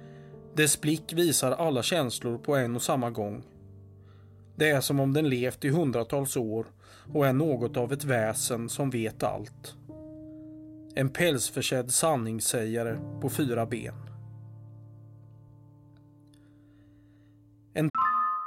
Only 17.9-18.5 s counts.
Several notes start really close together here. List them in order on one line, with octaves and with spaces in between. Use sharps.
E6 C6 D#6 A6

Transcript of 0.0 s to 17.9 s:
Dess blick visar alla känslor på en och samma gång. Det är som om den levt i hundratals år och är något av ett väsen som vet allt. En pälsförsedd sanningssägare på fyra ben. En